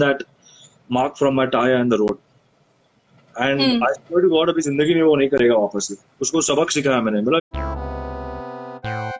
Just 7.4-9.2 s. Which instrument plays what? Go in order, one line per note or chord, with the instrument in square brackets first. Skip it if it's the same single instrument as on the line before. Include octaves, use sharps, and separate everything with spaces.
[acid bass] C#2 [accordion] A2 C4 E4
[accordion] C3 B3
[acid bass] A2 [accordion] C5 F#5 G5